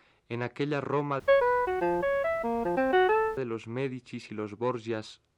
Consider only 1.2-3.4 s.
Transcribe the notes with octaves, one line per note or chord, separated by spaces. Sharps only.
C#5
B4
F#4
F3
C#5
E5
A#3
F3
C4
F#4
A4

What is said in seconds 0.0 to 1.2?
en aquella Roma